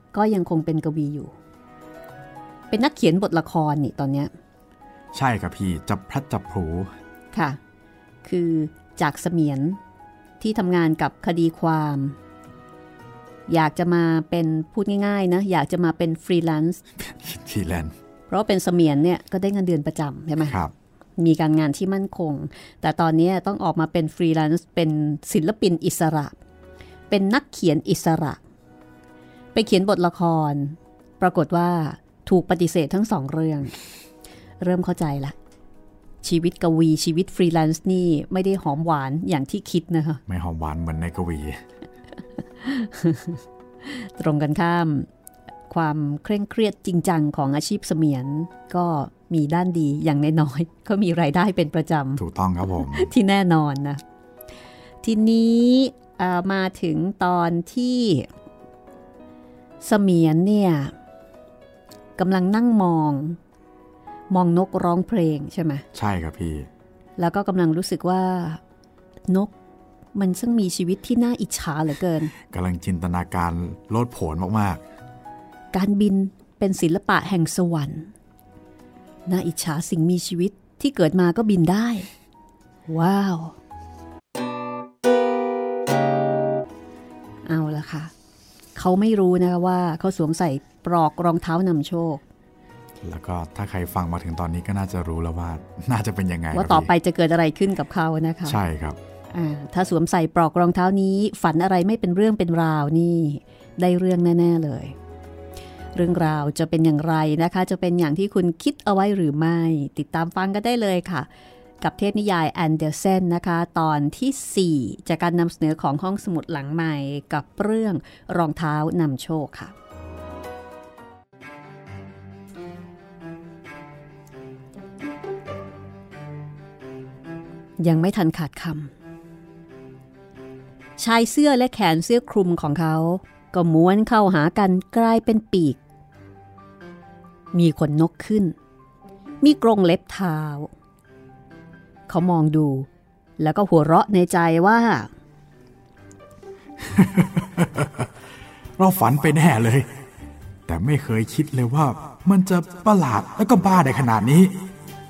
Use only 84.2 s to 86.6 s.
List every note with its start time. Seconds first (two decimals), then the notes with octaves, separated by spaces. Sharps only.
84.35 B2 D4
85.04 B3 F4 G4 A#4 B4
85.87 C#3 G#3 A#3 D#4 G4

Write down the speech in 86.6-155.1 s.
เอาละค่ะเขาไม่รู้นะคะว่าเขาสวมใส่ปลอกรองเท้านำโชคๆแล้วก็ถ้าใครฟังมาถึงตอนนี้ก็น่าจะรู้แล้วว่าน่าจะเป็นยังไง ว่าครับต่อไปพี่จะเกิดอะไรขึ้นกับเขานะคะ ใช่ครับอ่าถ้าสวมใส่ปลอกรองเท้านี้ ฝันอะไรไม่เป็นเรื่องเป็นราวนี่ได้เรื่องแน่ ๆเลยเรื่องราวจะเป็นอย่างไรนะคะ จะเป็นอย่างที่คุณคิดเอาไว้หรือไม่ติดตามฟังกันได้เลยค่ะ กับเทพนิยายแอนเดอร์เซนนะคะ ตอนทีสี่4 จากการนำเสนอของห้องสมุดหลังใหม่ กับเรื่องรองเท้านำโชคค่ะยังไม่ทันขาดคำชายเสื้อและแขนเสื้อคลุมของเขาก็ม้วนเข้าหากันกลายเป็นปีกมีขนนกขึ้นมีกรงเล็บเท้าเขามองดูแล้วก็หัวเราะในใจว่าเราฝันไปแน่เลยแต่ไม่เคยคิดเลยว่ามันจะประหลาดแล้วก็บ้าได้ขนาดนี้